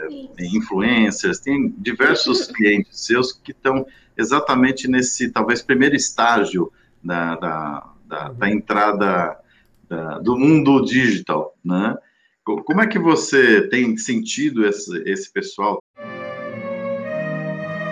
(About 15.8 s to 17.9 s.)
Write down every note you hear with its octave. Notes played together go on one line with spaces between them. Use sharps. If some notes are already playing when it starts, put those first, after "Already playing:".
C3 F3 A3 C4 D5
A#2 F#3 A3 C#5
D#3 G3 C4 D#5
E3 G#3 D#5